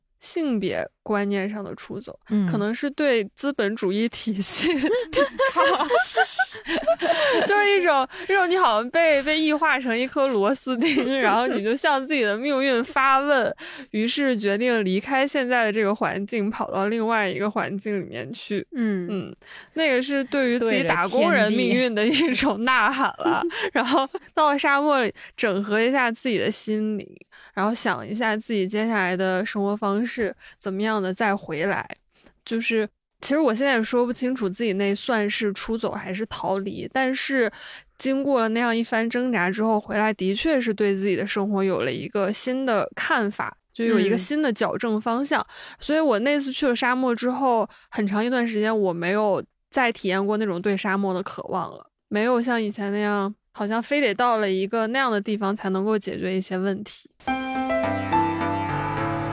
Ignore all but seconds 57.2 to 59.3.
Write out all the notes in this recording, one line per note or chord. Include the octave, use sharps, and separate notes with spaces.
C4 G5
C4
E5
G2
E3 A5
G2
G1
A2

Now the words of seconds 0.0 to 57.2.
性别观念上的出走，嗯。可能是对资本主义体系种这种你好像被被异化成一颗螺丝钉，然后你就向自己的命运发问，于是决定离开现在的这个环境，跑到另外一个环境里面去。嗯嗯，那个是对于自己打工人命运的一种呐喊了。然后到了沙漠里，整合一下自己的心理，然后想一下自己接下来的生活方式怎么样的再回来。就是其实我现在也说不清楚自己那算是出走还是逃离，但是经过了那样一番挣扎之后，回来的确是对自己的生活有了一个新的看法。就有一个嗯新的矫正方向，所以我那次去了沙漠之后，很长一段时间我没有再体验过那种对沙漠的渴望了，没有像以前那样好像非得到了一个那样的地方才能够解决一些问题。